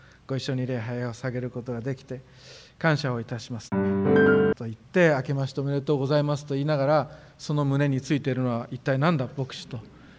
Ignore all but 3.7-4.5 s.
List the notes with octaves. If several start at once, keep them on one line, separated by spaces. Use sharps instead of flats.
G2
D3 A3 C4
G6
F6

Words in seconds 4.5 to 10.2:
と言って明けましておめでとうございますと言いながらその胸についているのは一体何だ牧師と。